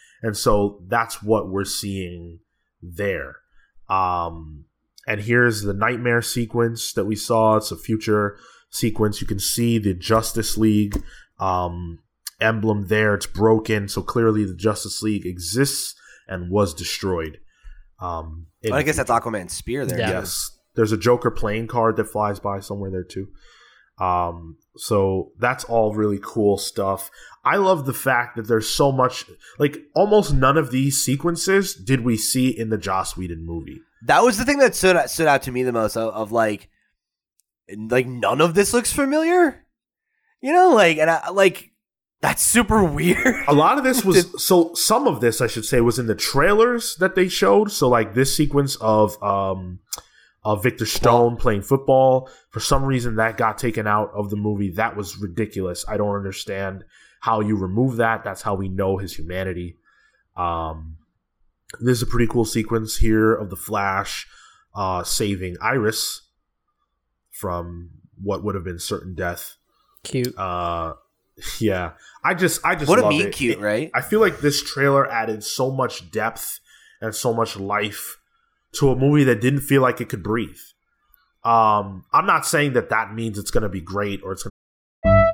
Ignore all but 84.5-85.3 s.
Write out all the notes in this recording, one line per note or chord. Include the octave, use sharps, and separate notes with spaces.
G#1 G2 E5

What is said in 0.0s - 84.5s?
and so that's what we're seeing there. Um, and here's the nightmare sequence that we saw. It's a future sequence. You can see the Justice League um, emblem there. It's broken, so clearly the Justice League exists and was destroyed. Um, in Oh, I guess that's. Aquaman's spear there. Yeah. Yes. There's a Joker playing card that flies by somewhere there too. Um, so that's all really cool stuff. I love the fact that there's so much, like almost none of these sequences did we see in the Joss Whedon movie. That was the thing that stood out, stood out to me the most of, of like like none of this looks familiar. You know, like and I like that's super weird. A lot of this was so some of this I should say was in the trailers that they showed. So like this sequence of um of Victor Stone playing football. For some reason that got taken out of the movie. That was ridiculous. I don't understand how you remove that. That's how we know his humanity. Um this is a pretty cool sequence here of the Flash uh saving Iris from what would have been certain death. Cute. Uh yeah. I just I just what a mean it. cute, right? I feel like this trailer added so much depth and so much life to a movie that didn't feel like it could breathe. Um, I'm not saying that that means it's going to be great or it's going